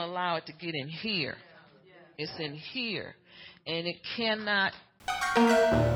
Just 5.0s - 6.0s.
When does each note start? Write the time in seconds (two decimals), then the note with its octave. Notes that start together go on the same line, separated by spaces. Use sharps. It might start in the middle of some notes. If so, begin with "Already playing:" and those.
5.08 F#5 G5 D#6
5.21 C#6 F6 G6 A#6 C7
5.36 A#3 A#4
5.47 E5 F#6 G6 B6
5.72 D#2 A#2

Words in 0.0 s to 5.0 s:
allow it to get in here. It's in here and it cannot